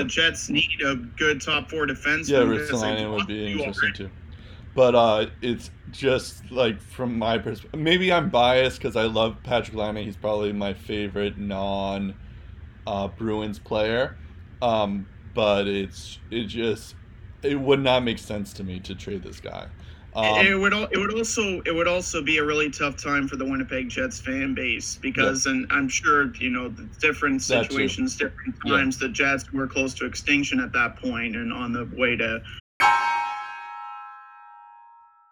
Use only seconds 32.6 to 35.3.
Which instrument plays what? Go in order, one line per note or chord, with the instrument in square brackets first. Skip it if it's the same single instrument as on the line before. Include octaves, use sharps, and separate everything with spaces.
[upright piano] G#5 A#5 C6 E6 G6 C#7